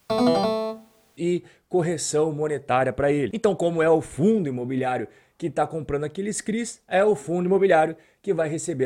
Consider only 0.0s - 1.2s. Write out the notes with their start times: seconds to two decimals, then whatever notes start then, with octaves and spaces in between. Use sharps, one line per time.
0.10 A3
0.18 B3
0.27 E3
0.35 G3
0.43 A3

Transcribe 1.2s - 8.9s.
e correção monetária para ele. Então, como é o fundo imobiliário que está comprando aqueles CRIs, é o fundo imobiliário que vai receber